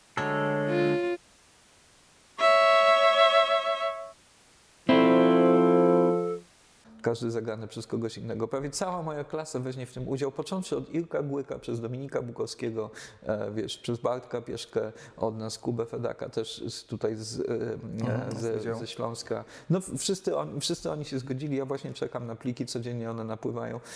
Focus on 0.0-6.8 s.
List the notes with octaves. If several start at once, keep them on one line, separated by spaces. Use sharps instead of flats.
D3 F#3 G#3 A3 A4 C#5
F4
C#5 E5
F3 C4 E4 A4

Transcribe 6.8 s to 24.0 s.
każdy zagrany przez kogoś innego. Prawie cała moja klasa weźmie w tym udział, począwszy od Irka Głyka, przez Dominika Bukowskiego, e, wiesz, przez Bartka Pieszkę, od nas Kubę Fedaka też tutaj z, e, e, ze, ze Śląska. No wszyscy, on, wszyscy oni się zgodzili, ja właśnie czekam na pliki, codziennie one napływają.